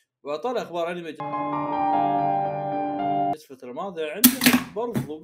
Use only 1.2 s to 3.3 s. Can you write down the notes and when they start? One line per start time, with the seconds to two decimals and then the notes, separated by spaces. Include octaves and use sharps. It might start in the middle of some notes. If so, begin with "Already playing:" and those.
Already playing: D3 G#5 C6
1.33 G#5 C6
1.40 D4
1.52 A#5 D6
1.66 D3
1.72 G5 A#5
1.93 G3 F5 G#5
2.18 D3 G5
2.45 D4 G5
2.72 D3 G5
2.99 G3 F5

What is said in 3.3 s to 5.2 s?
الفترة الماضية عندنا برضو.